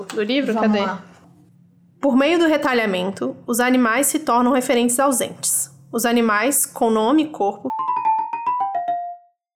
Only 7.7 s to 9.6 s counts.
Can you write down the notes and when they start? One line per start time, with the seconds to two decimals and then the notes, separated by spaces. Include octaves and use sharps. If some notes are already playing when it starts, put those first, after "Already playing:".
Already playing: A5
7.79 C6
7.88 B5
7.97 A#5
8.05 A5
8.19 A#5
8.33 A#5
8.47 B5
8.60 G5
8.75 F5
8.88 F5